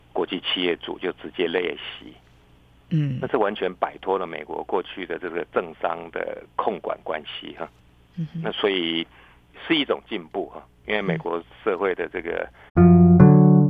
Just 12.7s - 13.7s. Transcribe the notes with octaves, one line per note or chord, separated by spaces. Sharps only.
F#2 F3
D3 F#3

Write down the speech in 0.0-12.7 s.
国际企业组就直接列席。嗯，那是完全摆脱了美国过去的这个政商的控管关系哈。嗯，那所以是一种进步哈，因为美国社会的这个